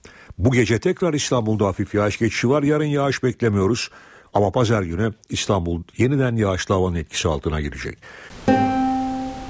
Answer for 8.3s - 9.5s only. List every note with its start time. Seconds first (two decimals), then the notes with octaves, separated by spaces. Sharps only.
8.48 C4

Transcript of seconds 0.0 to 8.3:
Bu gece tekrar İstanbul'da hafif yağış geçişi var. Yarın yağış beklemiyoruz. Ama pazar günü İstanbul yeniden yağışlı havanın etkisi altına girecek.